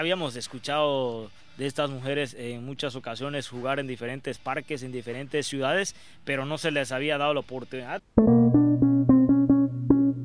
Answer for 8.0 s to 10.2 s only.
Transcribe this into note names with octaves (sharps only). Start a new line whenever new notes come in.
A3
B2 A#3
D4
C#4
C4
C#4
C#4
C#4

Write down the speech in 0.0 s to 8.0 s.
habíamos escuchado de estas mujeres en muchas ocasiones jugar en diferentes parques, en diferentes ciudades, pero no se les había dado la oportunidad